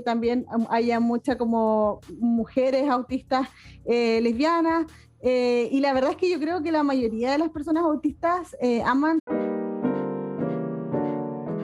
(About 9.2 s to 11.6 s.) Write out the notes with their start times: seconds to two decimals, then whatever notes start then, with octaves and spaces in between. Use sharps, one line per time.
9.27 G3 A#3 D#4 G4 B4
9.82 D3 G3 C4 F4 A#4
10.37 C#3 E3 G3 A#3 C#4
10.91 D3 F#3 A#3 D4 F#4
11.46 E3 G#3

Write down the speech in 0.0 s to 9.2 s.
también haya muchas como mujeres autistas eh, lesbianas. Eh, y la verdad es que yo creo que la mayoría de las personas autistas aman,